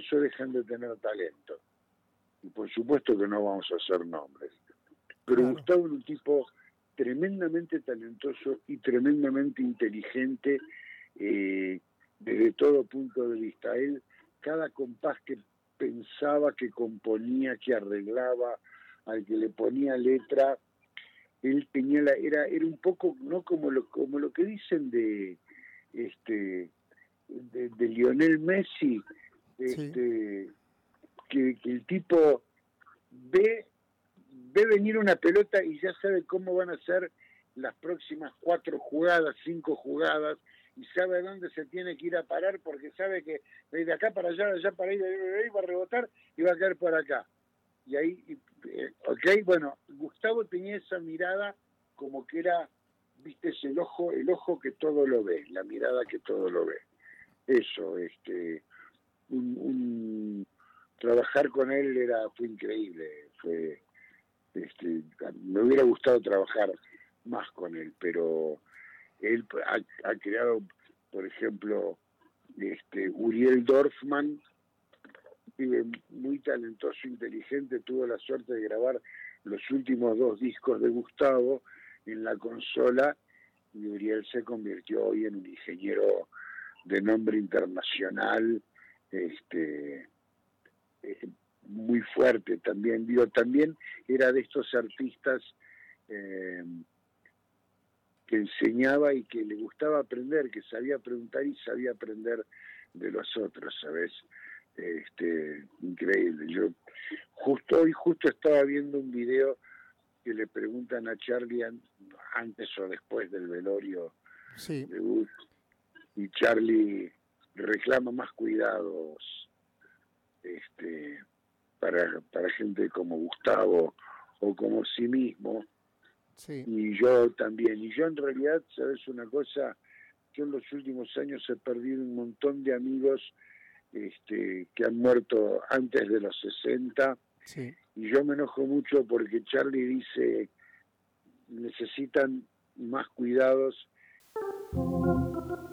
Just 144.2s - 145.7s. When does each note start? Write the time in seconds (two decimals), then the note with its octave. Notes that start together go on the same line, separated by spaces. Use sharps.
144.36 A4
144.41 G4
144.73 E2 C3 F3 C4
145.03 F4
145.34 E4
145.50 F4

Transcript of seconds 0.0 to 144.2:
eso dejan de tener talento. Y por supuesto que no vamos a hacer nombres. Pero Gustavo es un tipo tremendamente talentoso y tremendamente inteligente eh, desde todo punto de vista. Él, cada compás que pensaba, que componía, que arreglaba, al que le ponía letra, él tenía la, era, era un poco, no como lo, como lo que dicen de este de, Lionel Messi, este, que, que el tipo ve ve venir una pelota y ya sabe cómo van a ser las próximas cuatro jugadas, cinco jugadas, y sabe dónde se tiene que ir a parar porque sabe que de acá para allá, de allá para ahí va a rebotar y va a caer por acá. Y ahí, eh, bueno, Gustavo tenía esa mirada como que era, viste, es el ojo, el ojo que todo lo ve, la mirada que todo lo ve. Eso, este, trabajar con él era, fue increíble, fue, este, me hubiera gustado trabajar más con él, pero él ha, creado, por ejemplo, este Uriel Dorfman, muy talentoso, inteligente, tuvo la suerte de grabar los últimos dos discos de Gustavo en la consola y Uriel se convirtió hoy en un ingeniero de nombre internacional, este eh, muy fuerte también, digo, también era de estos artistas eh, que enseñaba y que le gustaba aprender, que sabía preguntar y sabía aprender de los otros, ¿sabes? Este, increíble. Yo justo hoy justo estaba viendo un video que le preguntan a Charlie antes o después del velorio sí. de y Charlie reclama más cuidados este para, para gente como Gustavo o como sí mismo y yo también. Y yo en realidad, ¿sabes una cosa? Yo en los últimos años he perdido un montón de amigos este, que han muerto antes de los 60. Y yo me enojo mucho porque Charlie dice, necesitan más cuidados.